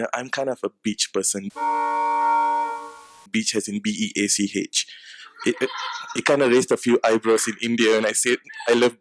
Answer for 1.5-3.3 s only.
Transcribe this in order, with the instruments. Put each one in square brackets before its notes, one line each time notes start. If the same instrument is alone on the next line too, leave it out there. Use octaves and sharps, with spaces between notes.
[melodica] D4 A#4 C#6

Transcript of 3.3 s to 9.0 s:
Beach has in B E A C H. It, it, it kind of raised a few eyebrows in India when I said I love